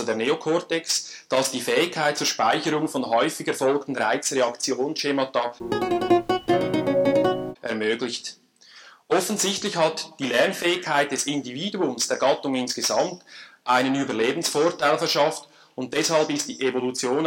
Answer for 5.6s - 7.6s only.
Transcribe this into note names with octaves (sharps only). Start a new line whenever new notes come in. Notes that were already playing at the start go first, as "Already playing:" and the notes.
Already playing: A#2 F#3
G#4
F#4
F4
F#4
F4
F#4
C3 D#3 F#3 F4
D#4
D#4
C#4
C#4
D#4
F#4